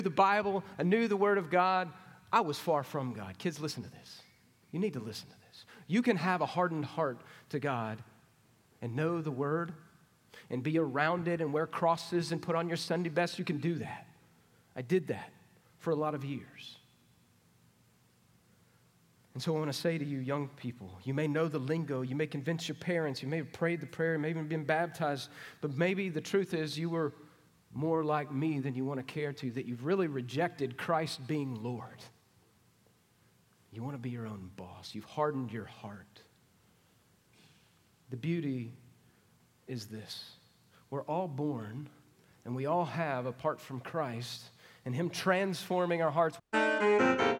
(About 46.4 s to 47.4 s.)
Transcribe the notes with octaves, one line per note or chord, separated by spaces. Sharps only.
A3 D4 D#4
G#3
F#2 A#2 F3 C4
E2 G#2 C3 A#3 G4 A4